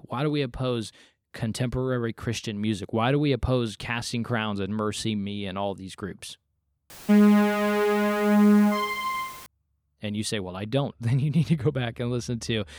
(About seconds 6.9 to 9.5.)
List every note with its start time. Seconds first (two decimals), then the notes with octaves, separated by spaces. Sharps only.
7.09 G#3
8.71 C6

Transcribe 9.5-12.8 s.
and you say, Well, I don't, then you need to go back and listen to